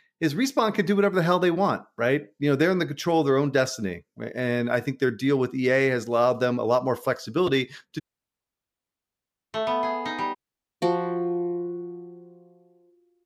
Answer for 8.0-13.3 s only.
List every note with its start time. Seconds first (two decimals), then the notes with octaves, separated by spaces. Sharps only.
9.54 A3
9.67 B3
9.83 G#4
10.05 D#4
10.18 G3
10.82 F3 F#4